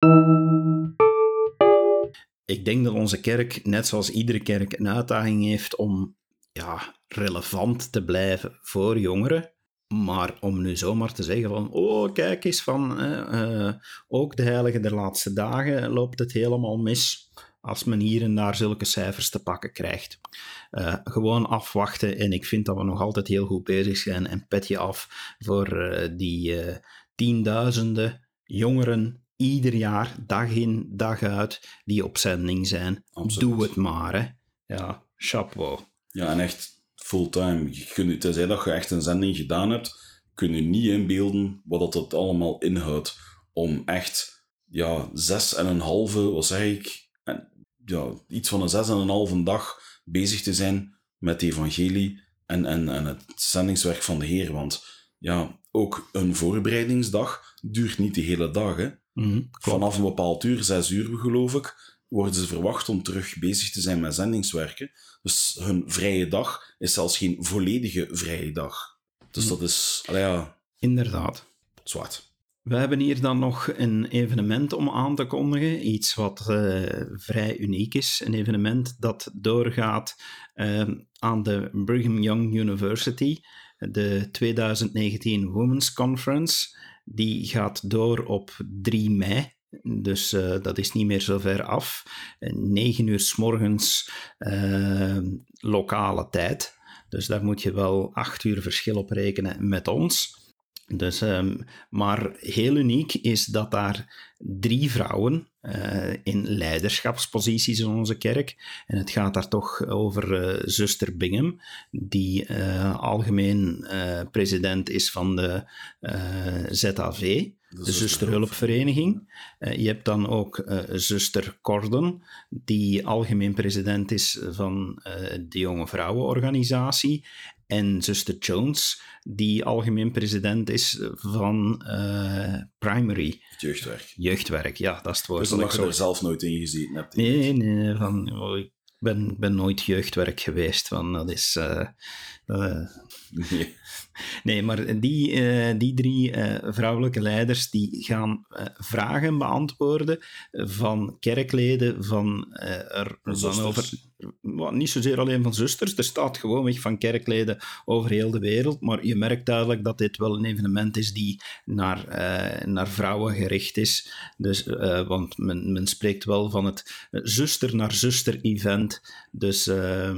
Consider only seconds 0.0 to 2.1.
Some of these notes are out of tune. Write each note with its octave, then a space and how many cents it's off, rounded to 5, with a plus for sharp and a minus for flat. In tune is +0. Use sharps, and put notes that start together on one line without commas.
E3 -35 D#4 +20 E6 +10
A4 +0 D6 +0
F4 +10 G#4 -25 D5 +0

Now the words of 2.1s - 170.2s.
Ik denk dat onze kerk, net zoals iedere kerk, een uitdaging heeft om ja, relevant te blijven voor jongeren. Maar om nu zomaar te zeggen van, oh, kijk eens van, eh, eh, ook de heilige der laatste dagen loopt het helemaal mis, als men hier en daar zulke cijfers te pakken krijgt. Eh, gewoon afwachten en ik vind dat we nog altijd heel goed bezig zijn en pet je af voor eh, die eh, tienduizenden jongeren ieder jaar, dag in, dag uit, die op zending zijn. Absoluut. Doe het maar, hè. Ja, chapeau. Ja, en echt fulltime. Je kunt, tenzij dat je echt een zending gedaan hebt, kun je niet inbeelden wat dat allemaal inhoudt. Om echt, ja, zes en een halve, wat zeg ik, en, ja, iets van een zes en een halve dag bezig te zijn met het evangelie en, en, en het zendingswerk van de Heer. Want ja, ook een voorbereidingsdag duurt niet de hele dag, hè. Mhm. Vanaf een bepaald uur, zes uur geloof ik, worden ze verwacht om terug bezig te zijn met zendingswerken. Dus hun vrije dag is zelfs geen volledige vrije dag. Dus dat is, ja, Inderdaad. zwart. We hebben hier dan nog een evenement om aan te kondigen. Iets wat eh, vrij uniek is. Een evenement dat doorgaat eh, aan de Brigham Young University. De 2019 Women's Conference. Die gaat door op 3 mei. Dus eh, dat is niet meer zo ver af. 9 uur s morgens eh, lokale tijd. Dus daar moet je wel 8 uur verschil op rekenen met ons. Dus, ehm, maar heel uniek is dat daar drie vrouwen, uh, in leiderschapsposities in onze kerk. En het gaat daar toch over zuster Bingham, die algemeen president is van de ZAV, de, Zusterhulpvereniging. je hebt dan ook zuster Cordon, die algemeen president is van de Jonge Vrouwenorganisatie. En zuster Jones, die algemeen president is van uh, Primary. jeugdwerk. Jeugdwerk, ja, dat is het woord. Dus omdat je er zelf nooit in gezeten hebt. Nee, nee, van, oh, ik ben, ben nooit jeugdwerk geweest. Van, dat is... Uh, uh, nee. Nee, maar die, uh, die drie uh, vrouwelijke leiders die gaan uh, vragen beantwoorden van kerkleden van, er, van over, niet zozeer alleen van zusters, er staat gewoon weg van kerkleden over heel de wereld, maar je merkt duidelijk dat dit wel een evenement is die naar, naar vrouwen gericht is. Dus, want men, men spreekt wel van het zuster naar zuster event. Dus,